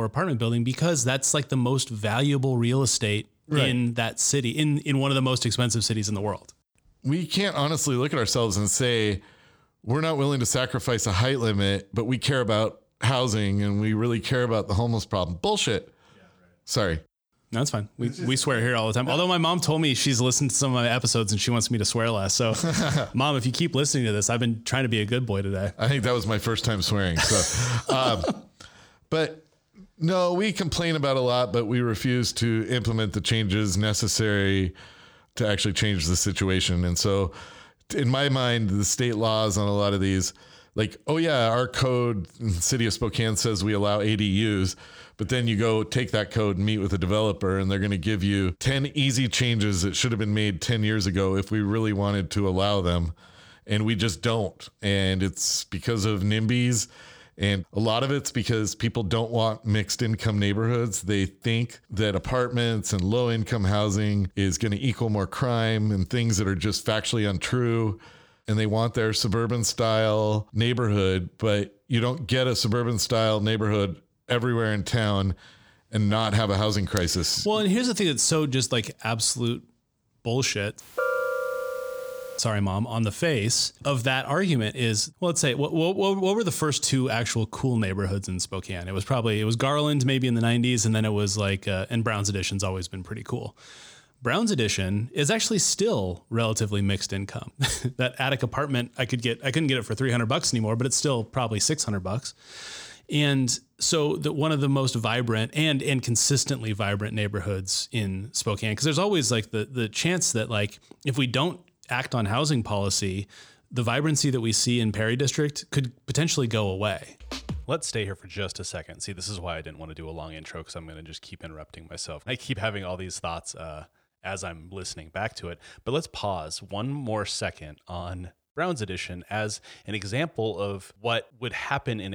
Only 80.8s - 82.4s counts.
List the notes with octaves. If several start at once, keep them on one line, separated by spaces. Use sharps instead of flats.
B4 C5 D5 D6 F6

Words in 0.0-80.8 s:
or apartment building because that's like the most valuable real estate Right. in that city, in, in one of the most expensive cities in the world. we can't honestly look at ourselves and say we're not willing to sacrifice a height limit, but we care about housing and we really care about the homeless problem. Bullshit. Sorry. No, that's fine. We, we swear here all the time. Although my mom told me she's listened to some of my episodes and she wants me to swear less. So, mom, if you keep listening to this, I've been trying to be a good boy today. I think that was my first time swearing. So, um, but no, we complain about a lot, but we refuse to implement the changes necessary to actually change the situation. And so, in my mind, the state laws on a lot of these, like, oh yeah, our code city of Spokane says we allow ADUs, but then you go take that code and meet with a developer and they're going to give you 10 easy changes that should have been made 10 years ago if we really wanted to allow them. And we just don't. And it's because of NIMBYs. And a lot of it's because people don't want mixed income neighborhoods. They think that apartments and low income housing is going to equal more crime and things that are just factually untrue and they want their suburban style neighborhood, but you don't get a suburban style neighborhood everywhere in town and not have a housing crisis. Well, and here's the thing that's so just like absolute bullshit,